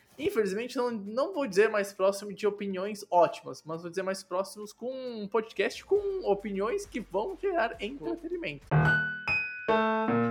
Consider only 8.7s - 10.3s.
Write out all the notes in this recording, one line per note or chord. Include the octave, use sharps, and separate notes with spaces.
D#1
F#6
D#7
A3
A#2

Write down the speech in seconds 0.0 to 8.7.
Infelizmente, não, não vou dizer mais próximo de opiniões ótimas, mas vou dizer mais próximos com um podcast com opiniões que vão gerar entretenimento.